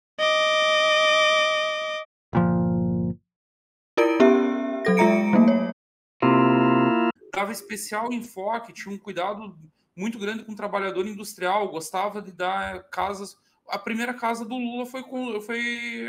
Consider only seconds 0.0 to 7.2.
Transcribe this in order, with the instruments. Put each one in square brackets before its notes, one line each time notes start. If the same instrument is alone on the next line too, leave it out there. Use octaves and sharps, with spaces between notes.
[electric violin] D#5 D6
[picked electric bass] G1 A#2 F3
[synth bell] E4 F4 A#4 D5 D7
B3 C#4 G4 E5
F#3 A4 A#6
G#3 F4 E5 A#5 C#7 D7
F#3 A3 A#3
C#5
[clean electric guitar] C3 [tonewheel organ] A#3 E4 F4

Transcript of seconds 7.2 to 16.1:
dava especial enfoque, tinha um cuidado muito grande com o trabalhador industrial, gostava de dar casas. A primeira casa do Lula foi, com, foi